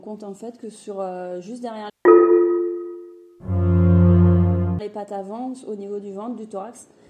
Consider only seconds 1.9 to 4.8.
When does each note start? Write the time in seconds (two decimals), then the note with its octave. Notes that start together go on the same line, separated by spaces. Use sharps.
2.05 F4 A4
3.44 F#2 F3